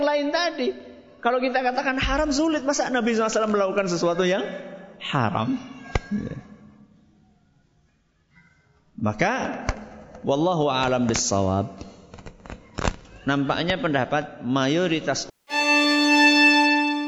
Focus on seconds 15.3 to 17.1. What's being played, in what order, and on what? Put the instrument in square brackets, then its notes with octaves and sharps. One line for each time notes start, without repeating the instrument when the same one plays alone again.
[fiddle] D4 A5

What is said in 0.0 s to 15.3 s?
lain tadi. Kalau kita katakan haram sulit, masa Nabi SAW melakukan sesuatu yang haram? Ya. Maka, wallahu alam bisawab. Nampaknya pendapat mayoritas